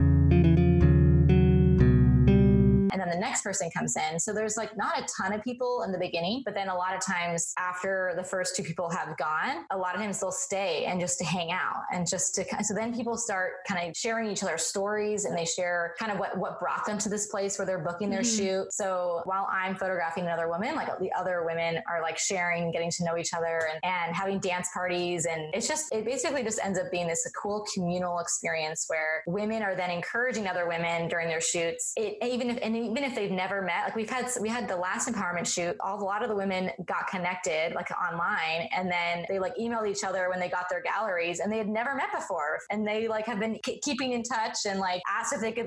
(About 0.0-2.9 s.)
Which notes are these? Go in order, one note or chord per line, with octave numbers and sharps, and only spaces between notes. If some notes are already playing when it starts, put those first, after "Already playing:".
Already playing: E2 C#3
F3
E3
F3
D#2 C#3
F#3
C#2 B2
G3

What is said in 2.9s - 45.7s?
And then the next person comes in. So there's like not a ton of people in the beginning, but then a lot of times after the first two people have gone, a lot of times they'll stay and just to hang out and just to, so then people start kind of sharing each other's stories and they share kind of what, what brought them to this place where they're booking their mm-hmm. shoot. So so while I'm photographing another woman, like the other women are like sharing, getting to know each other and, and having dance parties. And it's just, it basically just ends up being this cool communal experience where women are then encouraging other women during their shoots. It, even if, and even if they've never met, like we've had, we had the last empowerment shoot, all, a lot of the women got connected like online and then they like emailed each other when they got their galleries and they had never met before. And they like have been k- keeping in touch and like asked if they could